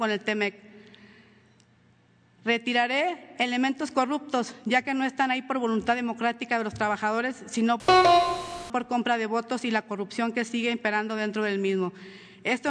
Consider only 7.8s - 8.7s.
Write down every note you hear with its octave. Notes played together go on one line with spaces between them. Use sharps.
F#4
F4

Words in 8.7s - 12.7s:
por compra de votos y la corrupción que sigue imperando dentro del mismo. Esto